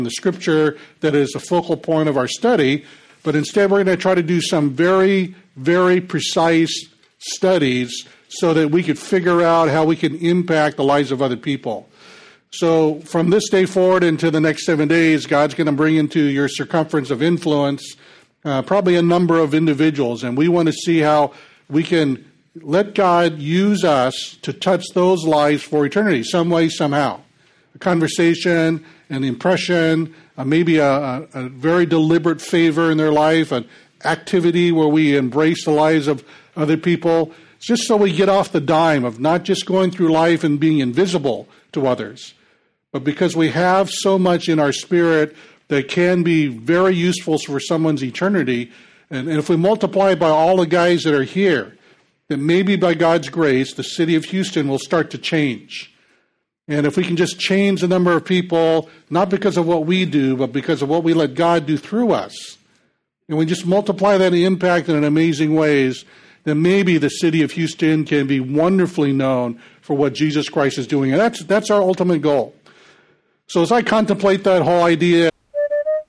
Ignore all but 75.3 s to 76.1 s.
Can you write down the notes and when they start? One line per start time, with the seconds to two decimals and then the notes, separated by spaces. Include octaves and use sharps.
75.55 D5
75.70 D5
75.85 D#5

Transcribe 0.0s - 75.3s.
the scripture that is the focal point of our study, but instead we're going to try to do some very very precise studies so that we could figure out how we can impact the lives of other people. So from this day forward into the next seven days, God's going to bring into your circumference of influence uh, probably a number of individuals, and we want to see how we can let God use us to touch those lives for eternity, some way, somehow. A conversation, an impression, uh, maybe a, a, very deliberate favor in their life, an activity where we embrace the lives of other people, just so we get off the dime of not just going through life and being invisible to others, but because we have so much in our spirit that can be very useful for someone's eternity. And, and if we multiply by all the guys that are here, then maybe by God's grace, the city of Houston will start to change. And if we can just change the number of people, not because of what we do, but because of what we let God do through us, and we just multiply that impact in amazing ways, then maybe the city of Houston can be wonderfully known for what Jesus Christ is doing. And that's, that's our ultimate goal. So as I contemplate that whole idea